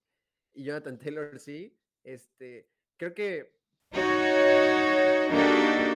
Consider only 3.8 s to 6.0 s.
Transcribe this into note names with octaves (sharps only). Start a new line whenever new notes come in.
D#4 F#4 C#5
A#3 D4 D#4 F#4 G4 A4